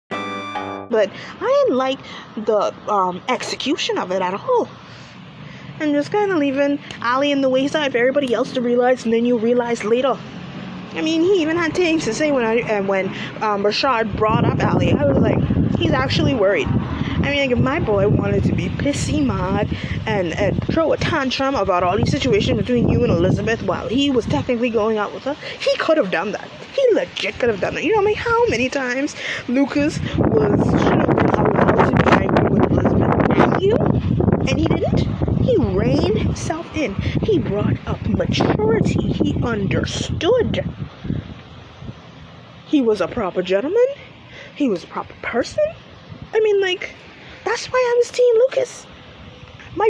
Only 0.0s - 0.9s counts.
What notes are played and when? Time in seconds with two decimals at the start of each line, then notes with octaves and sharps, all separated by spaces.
0.11 G#2 G3 B3 D4 E5 D6
0.55 G2 D#5 F#5 G#5